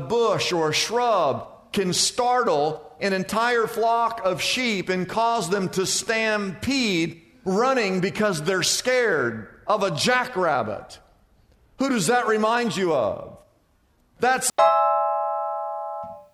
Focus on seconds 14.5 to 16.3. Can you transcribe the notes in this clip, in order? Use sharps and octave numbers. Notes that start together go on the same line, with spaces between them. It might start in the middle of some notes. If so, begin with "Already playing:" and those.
D5 E5 G#5 C6 E6